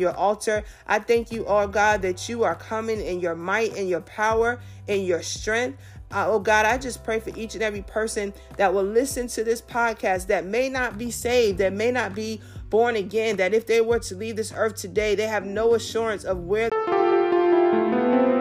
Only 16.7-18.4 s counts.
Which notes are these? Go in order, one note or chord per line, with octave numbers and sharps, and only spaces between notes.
A4
F4
G4
G4
F4
E4
A3
B3
C4